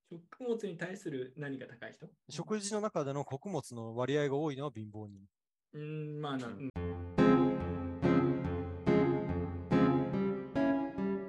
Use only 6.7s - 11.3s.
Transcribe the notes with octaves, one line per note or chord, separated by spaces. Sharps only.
F2
C#3 F3 G#3 C4
F2
C#3 F3 G#3 C4
F2
C#3 F3 G#3 C4
F2
C#3 F3 G#3 C4
G3
A#3 C#4 E4
G3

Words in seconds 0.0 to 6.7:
食物に対する何が高い人？食事の中での穀物の割合が多いのは貧乏人。うん、まあな、うん。